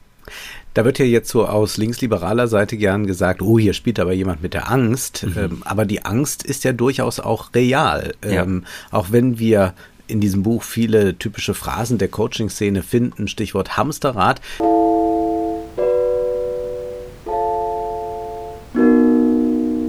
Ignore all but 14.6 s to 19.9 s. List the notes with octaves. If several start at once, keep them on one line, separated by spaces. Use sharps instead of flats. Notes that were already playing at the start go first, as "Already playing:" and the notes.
Already playing: E4 A4 D5 F5 A5
F#4 B4 D5
F4 A4 C#5 F5 A5
B3 D#4 F#4 A#4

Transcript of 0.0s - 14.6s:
Da wird ja jetzt so aus linksliberaler Seite gern gesagt, oh, hier spielt aber jemand mit der Angst. Mhm. Ähm, aber die Angst ist ja durchaus auch real. Ja. Ähm, auch wenn wir in diesem Buch viele typische Phrasen der Coaching-Szene finden, Stichwort Hamsterrad,